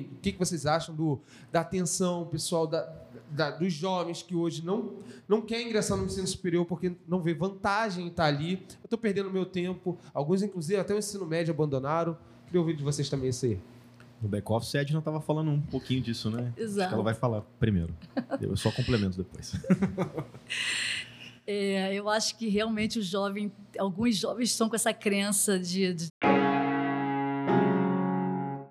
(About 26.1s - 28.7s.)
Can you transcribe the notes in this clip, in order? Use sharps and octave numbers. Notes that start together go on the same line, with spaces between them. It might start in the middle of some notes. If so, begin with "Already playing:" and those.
C2 C#3 G#4 C#5
C3 F3 F#3 G#3